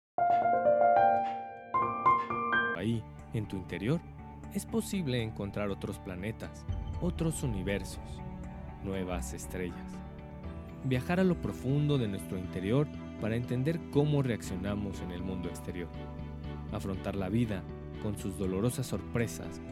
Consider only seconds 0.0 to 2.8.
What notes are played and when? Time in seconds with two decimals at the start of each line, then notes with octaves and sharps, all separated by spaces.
0.18 F5
0.30 F5
0.42 F5
0.53 C5
0.65 D5
0.81 F5
0.96 G5
1.74 C6
1.82 D6
2.06 C6
2.30 D6
2.53 G6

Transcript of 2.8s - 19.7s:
ahí, en tu interior, es posible encontrar otros planetas, otros universos, nuevas estrellas. Viajar a lo profundo de nuestro interior para entender cómo reaccionamos en el mundo exterior. Afrontar la vida con sus dolorosas sorpresas,